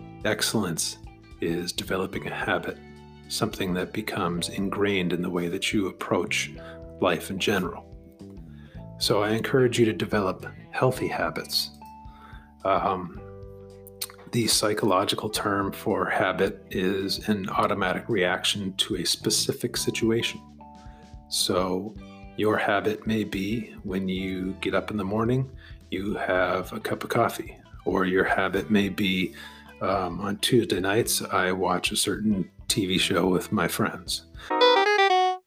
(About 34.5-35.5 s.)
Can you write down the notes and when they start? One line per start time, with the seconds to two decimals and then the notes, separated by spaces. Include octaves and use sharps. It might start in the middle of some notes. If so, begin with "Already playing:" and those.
Already playing: C4 D#4 F#4 A#4
34.61 B4
34.76 G4
34.86 G#4
34.98 G4
35.10 F#4